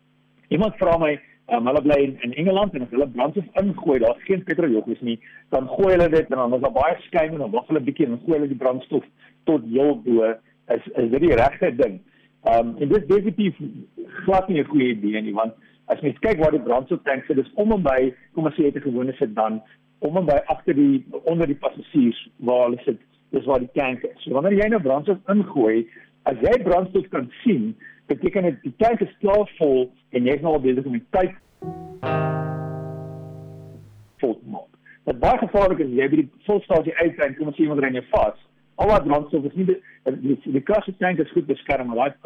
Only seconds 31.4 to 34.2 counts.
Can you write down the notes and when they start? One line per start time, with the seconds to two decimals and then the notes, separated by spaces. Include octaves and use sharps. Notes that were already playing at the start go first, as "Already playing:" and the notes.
31.62 F2 E3 F#4
32.03 G#2 C3 D#3